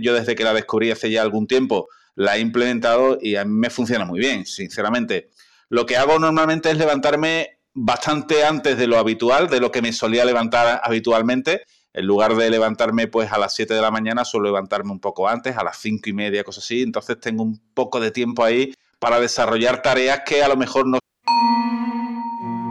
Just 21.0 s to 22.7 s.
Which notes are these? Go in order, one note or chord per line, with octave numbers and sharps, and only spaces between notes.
A#3 B3 A#5
A#2 F#3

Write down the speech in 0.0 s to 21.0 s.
Yo desde que la descubrí hace ya algún tiempo, la he implementado y a mí me funciona muy bien, sinceramente. Lo que hago normalmente es levantarme bastante antes de lo habitual, de lo que me solía levantar habitualmente. En lugar de levantarme pues a las 7 de la mañana, suelo levantarme un poco antes, a las 5 y media, cosas así. Entonces tengo un poco de tiempo ahí para desarrollar tareas que a lo mejor no